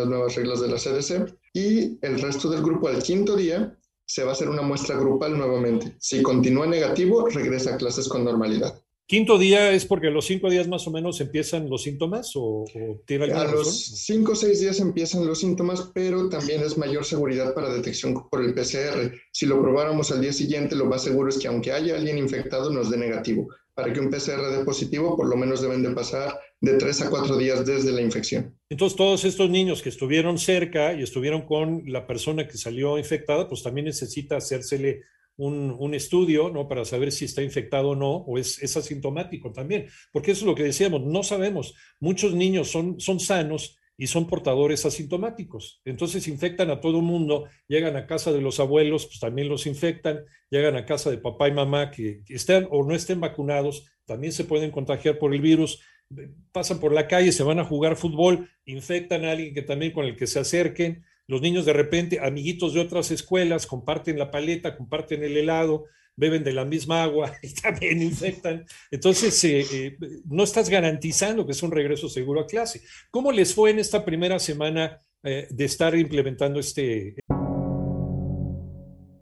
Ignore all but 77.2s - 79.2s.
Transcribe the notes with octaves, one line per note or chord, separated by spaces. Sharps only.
F1 C#3 F#3 C#4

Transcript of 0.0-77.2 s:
las nuevas reglas de la CDC y el resto del grupo al quinto día se va a hacer una muestra grupal nuevamente. Si continúa negativo, regresa a clases con normalidad. ¿Quinto día es porque los cinco días más o menos empiezan los síntomas o, o tiene A los cinco o seis días empiezan los síntomas, pero también es mayor seguridad para detección por el PCR. Si lo probáramos al día siguiente, lo más seguro es que aunque haya alguien infectado, nos dé negativo. Para que un PCR dé positivo, por lo menos deben de pasar de tres a cuatro días desde la infección. Entonces, todos estos niños que estuvieron cerca y estuvieron con la persona que salió infectada, pues también necesita hacérsele un, un, estudio, ¿no? Para saber si está infectado o no, o es, es, asintomático también, porque eso es lo que decíamos, no sabemos. Muchos niños son, son sanos y son portadores asintomáticos. Entonces infectan a todo mundo, llegan a casa de los abuelos, pues también los infectan, llegan a casa de papá y mamá que estén o no estén vacunados, también se pueden contagiar por el virus, pasan por la calle, se van a jugar fútbol, infectan a alguien que también con el que se acerquen, los niños de repente, amiguitos de otras escuelas, comparten la paleta, comparten el helado, beben de la misma agua y también infectan. Entonces, eh, eh, no estás garantizando que es un regreso seguro a clase. ¿Cómo les fue en esta primera semana eh, de estar implementando este,